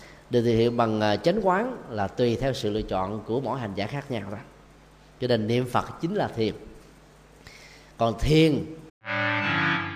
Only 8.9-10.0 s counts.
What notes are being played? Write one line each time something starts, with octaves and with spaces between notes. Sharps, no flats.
A2 G3 D4
G2 D3 F3 C#4 E4 A5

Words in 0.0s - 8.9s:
được thực hiện bằng ờ, chánh quán là tùy theo sự lựa chọn của mỗi hành giả khác nhau đó. Cho nên niệm phật chính là thiền. Còn thiền